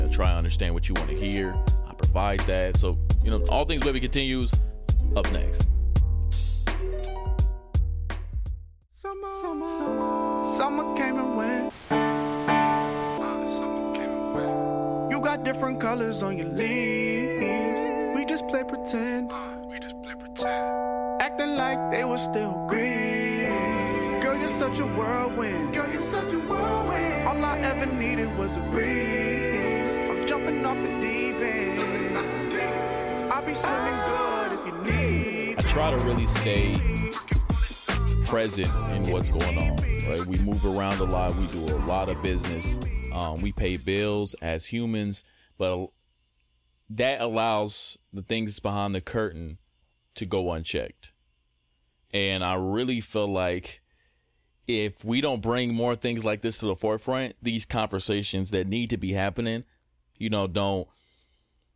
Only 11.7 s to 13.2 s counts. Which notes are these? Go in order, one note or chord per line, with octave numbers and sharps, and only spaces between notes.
D3 A3 D4 A4
D3 A3 D4 A4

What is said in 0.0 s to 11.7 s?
I try to understand what you want to hear. I provide that. So you know, all things baby continues. Up next. Summer, summer, summer came and went.